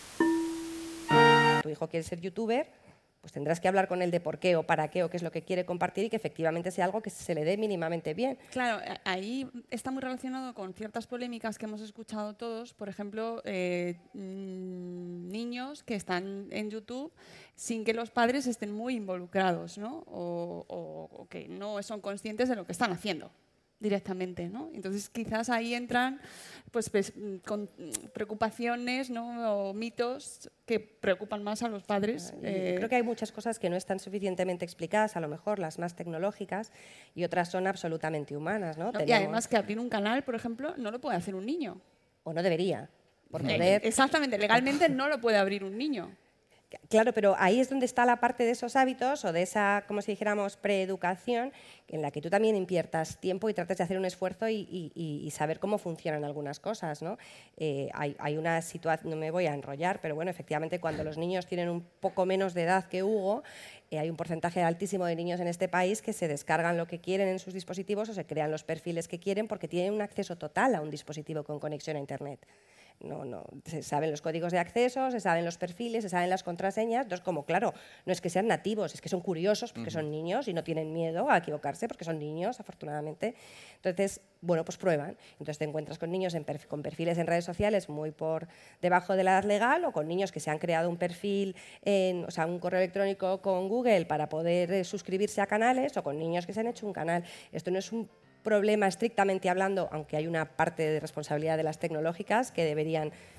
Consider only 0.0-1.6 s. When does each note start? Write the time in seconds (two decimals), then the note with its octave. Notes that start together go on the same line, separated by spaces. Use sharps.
0.20 E4
1.11 D3 A#3 A#4 G5 A#5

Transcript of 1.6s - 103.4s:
Tu hijo quiere ser youtuber, pues tendrás que hablar con él de por qué o para qué o qué es lo que quiere compartir y que efectivamente sea algo que se le dé mínimamente bien. Claro, ahí está muy relacionado con ciertas polémicas que hemos escuchado todos, por ejemplo, eh, mm, niños que están en YouTube sin que los padres estén muy involucrados ¿no? o que no son conscientes de lo que están haciendo directamente, ¿no? Entonces quizás ahí entran pues, pues con preocupaciones ¿no? o mitos que preocupan más a los padres. Eh, creo que hay muchas cosas que no están suficientemente explicadas, a lo mejor las más tecnológicas, y otras son absolutamente humanas, ¿no? Y además que abrir un canal, por ejemplo, no lo puede hacer un niño. O no debería. Por eh, Exactamente, legalmente no lo puede abrir un niño. Claro, pero ahí es donde está la parte de esos hábitos o de esa, como si dijéramos, preeducación, en la que tú también inviertas tiempo y trates de hacer un esfuerzo y, saber cómo funcionan algunas cosas. ¿no? Eh, hay, una situación, no me voy a enrollar, pero bueno, efectivamente cuando los niños tienen un poco menos de edad que Hugo, eh, hay un porcentaje altísimo de niños en este país que se descargan lo que quieren en sus dispositivos o se crean los perfiles que quieren porque tienen un acceso total a un dispositivo con conexión a Internet no, no, se saben los códigos de acceso, se saben los perfiles, se saben las contraseñas. Entonces, como claro, no es que sean nativos, es que son curiosos porque son niños y no tienen miedo a equivocarse porque son niños, afortunadamente. Entonces, bueno, pues prueban. Entonces te encuentras con niños con perfiles en redes sociales muy por debajo de la edad legal o con niños que se han creado un perfil, en, o sea, un correo electrónico con Google para poder eh, suscribirse a canales o con niños que se han hecho un canal. Esto no es un problema estrictamente hablando, aunque hay una parte de responsabilidad de las tecnológicas que deberían